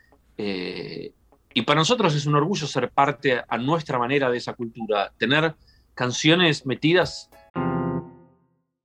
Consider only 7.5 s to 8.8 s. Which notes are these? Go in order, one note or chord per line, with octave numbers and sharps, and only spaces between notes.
E2 C3 F3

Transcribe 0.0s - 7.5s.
eh, y para nosotros es un orgullo ser parte a nuestra manera de esa cultura. Tener canciones metidas